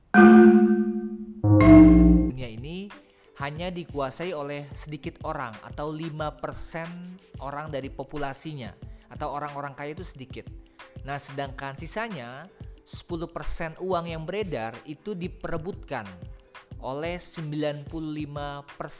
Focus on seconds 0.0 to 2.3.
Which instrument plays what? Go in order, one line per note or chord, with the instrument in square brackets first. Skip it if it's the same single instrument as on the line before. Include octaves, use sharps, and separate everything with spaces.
[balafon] G#3 A3 F4
[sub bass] G#2
[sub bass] A#1 [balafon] D#4 E5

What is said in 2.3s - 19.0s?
dunia ini hanya dikuasai oleh sedikit orang atau 5% orang dari populasinya atau orang-orang kaya itu sedikit. Nah, sedangkan sisanya 10% uang yang beredar itu diperebutkan oleh 95%